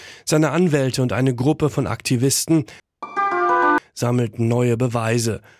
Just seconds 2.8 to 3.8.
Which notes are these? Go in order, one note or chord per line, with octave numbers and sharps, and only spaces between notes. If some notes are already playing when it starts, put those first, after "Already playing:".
D6
G4
F4
B4
D4